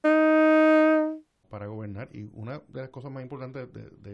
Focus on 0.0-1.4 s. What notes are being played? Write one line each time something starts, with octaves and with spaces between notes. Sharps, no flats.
D#4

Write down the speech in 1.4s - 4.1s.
para gobernar. Y una de las cosas más importantes de,